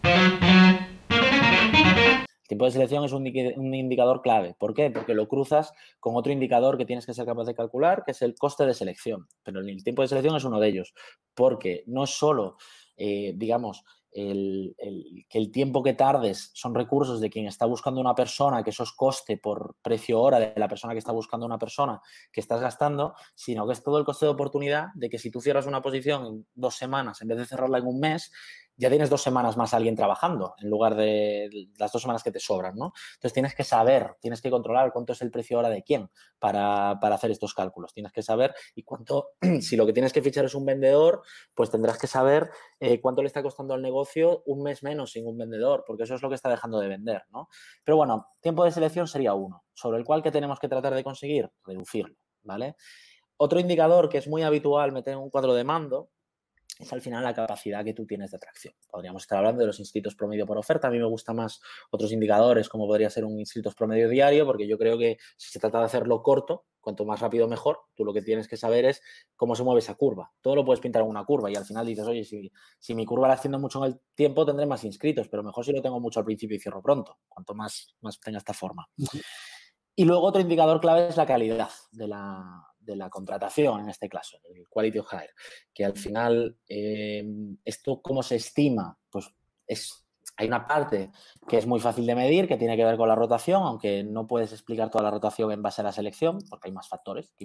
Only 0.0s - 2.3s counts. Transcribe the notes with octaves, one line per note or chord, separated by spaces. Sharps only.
F3
F#3
F3
F#3
A#3
C4
C#4
A#3
F#3
A3
D#4
F#3
A#3
C4